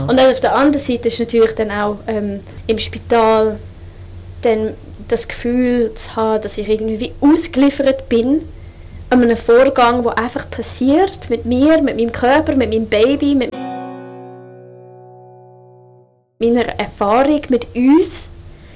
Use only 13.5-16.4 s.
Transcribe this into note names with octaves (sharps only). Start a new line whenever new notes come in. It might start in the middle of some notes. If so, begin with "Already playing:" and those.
B2 F#3 B3 C4 F#4